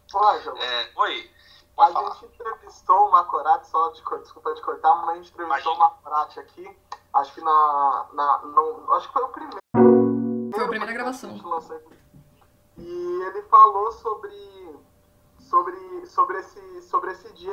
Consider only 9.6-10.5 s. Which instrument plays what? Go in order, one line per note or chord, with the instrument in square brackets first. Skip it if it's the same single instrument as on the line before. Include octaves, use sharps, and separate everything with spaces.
[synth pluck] A#2 A#3 C#4 F#4 B4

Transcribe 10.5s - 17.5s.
Foi a primeira gravação. E ele falou sobre sobre, sobre, esse, sobre esse dia.